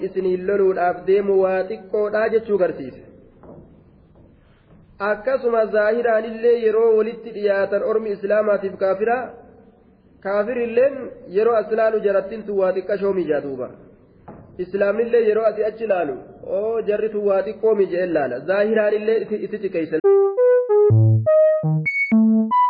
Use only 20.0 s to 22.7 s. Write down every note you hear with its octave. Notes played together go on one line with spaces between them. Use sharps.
G4
B4
G#4
A2
D#5
D#3
C#7
A3
B5